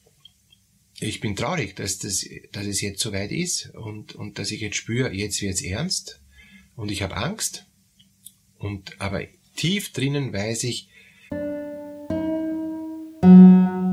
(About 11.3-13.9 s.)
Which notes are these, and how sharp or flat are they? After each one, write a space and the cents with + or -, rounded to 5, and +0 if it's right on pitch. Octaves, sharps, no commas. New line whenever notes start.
D4 -5
D#4 +40
F#3 -10